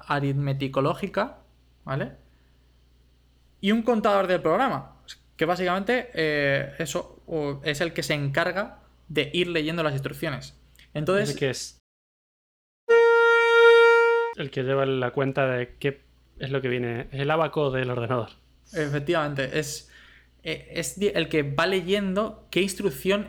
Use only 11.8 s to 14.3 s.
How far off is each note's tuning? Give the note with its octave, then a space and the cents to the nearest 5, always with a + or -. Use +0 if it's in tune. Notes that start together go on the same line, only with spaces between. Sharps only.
A#4 -5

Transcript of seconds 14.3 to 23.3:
el que lleva la cuenta de qué es lo que viene, el abaco del ordenador. Efectivamente, es, eh, es el que va leyendo qué instrucción